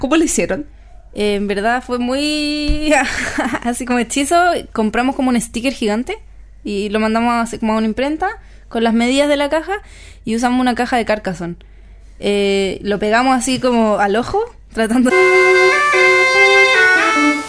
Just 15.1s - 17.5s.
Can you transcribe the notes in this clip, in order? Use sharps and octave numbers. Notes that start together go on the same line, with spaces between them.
F#4 C5
C5
C5
D5
F#4 C5
G4
F#4 A4
E4
A4
D4